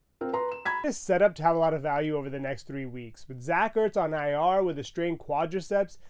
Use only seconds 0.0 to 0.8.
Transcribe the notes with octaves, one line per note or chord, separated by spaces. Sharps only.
C4 F4 A#4
B4 A#5 C6
E7
A#5 B5 G#6 B6